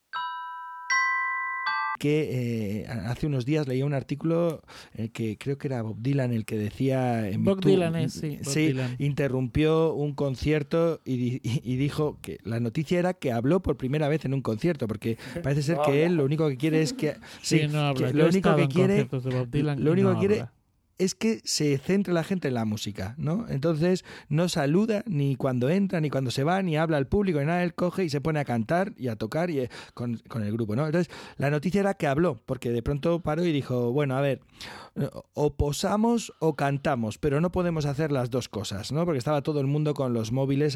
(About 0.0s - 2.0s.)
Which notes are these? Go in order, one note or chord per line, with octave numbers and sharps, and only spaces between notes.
B5 E6 G6
C6 G6 B6
A5 D6 G6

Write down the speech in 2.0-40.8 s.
que eh, hace unos días leía un artículo en el que creo que era Bob Dylan el que decía... En Bob Dylan es, sí. Bob sí Dylan. interrumpió un concierto y, y, y, dijo que la noticia era que habló por primera vez en un concierto, porque parece ser que él lo único que quiere es que... Sí, sí no habla. Que lo único que quiere... Lo único no que quiere... Habla es que se centra la gente en la música, ¿no? Entonces no saluda ni cuando entra, ni cuando se va, ni habla al público, ni nada, él coge y se pone a cantar y a tocar y, eh, con, el grupo, ¿no? Entonces la noticia era que habló, porque de pronto paró y dijo, bueno, a ver, o posamos o cantamos, pero no podemos hacer las dos cosas, ¿no? Porque estaba todo el mundo con los móviles